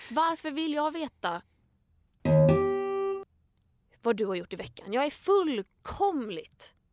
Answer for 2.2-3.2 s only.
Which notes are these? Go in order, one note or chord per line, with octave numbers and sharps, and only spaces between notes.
D#2
G4